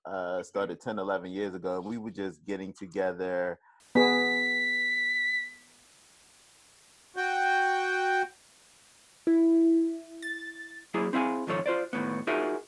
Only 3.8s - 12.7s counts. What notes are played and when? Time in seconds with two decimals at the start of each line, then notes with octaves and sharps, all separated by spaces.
3.95 B3 G#4 B6
7.16 F#4 G5
9.27 E4
10.22 A6
10.94 F#3 A#3 E4 G#4
11.13 C4 E4 G#4 F5 G#5
11.47 C#2 G#2 D#3 F3 A4 C#5
11.66 F4 C5 D5
11.93 D#2 A2 B3
12.27 D#4 F4 F#4 G#4 A#4 E5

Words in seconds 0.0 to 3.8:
Uh, started 10, 11 years ago. And we were just getting together,